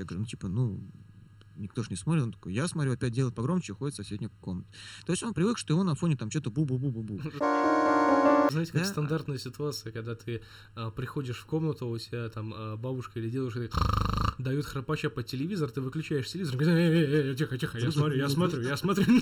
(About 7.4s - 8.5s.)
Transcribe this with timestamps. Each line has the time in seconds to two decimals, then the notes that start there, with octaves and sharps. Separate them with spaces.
7.41 D4 F4 A#4 C#5 F#5
7.64 D#4
7.86 D4
8.09 C#4
8.25 D4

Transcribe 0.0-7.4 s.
Я говорю, ну, типа, ну, никто же не смотрит. Он такой, я смотрю, опять делает погромче, уходит в соседнюю комнату. То есть он привык, что его на фоне там что-то бу-бу-бу-бу-бу.